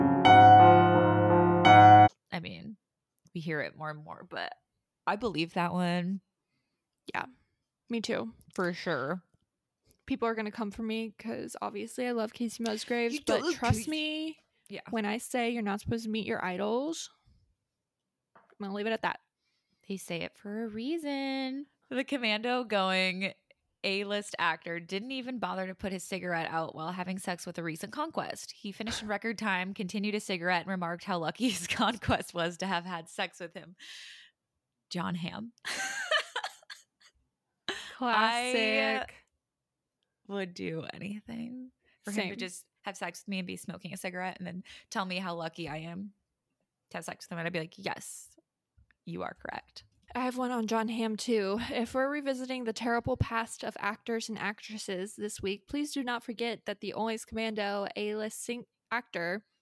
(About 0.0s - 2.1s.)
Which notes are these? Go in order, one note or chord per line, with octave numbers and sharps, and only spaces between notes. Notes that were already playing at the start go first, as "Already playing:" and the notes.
Already playing: F2 C#3 F#3
G#2 F#5
F3
G#2
F3
G#2 F#5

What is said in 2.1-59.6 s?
I mean, we hear it more and more, but I believe that one Yeah, Me too. for sure. People are going to come for me because obviously I love Kacey Musgraves, but trust Kacey. me, Yeah. when I say you're not supposed to meet your idols, I'm going to leave it at that. They say it for a reason. The commando going A list actor didn't even bother to put his cigarette out while having sex with a recent conquest. He finished in record time, continued his cigarette, and remarked how lucky his conquest was to have had sex with him. Jon Hamm Classic. would do anything for him to just have sex with me and be smoking a cigarette and then tell me how lucky I am to have sex with him. And I'd be like, yes, you are correct. I have one on Jon Hamm too. If we're revisiting the terrible past of actors and actresses this week, please do not forget that the Always Commando A-list sing- actor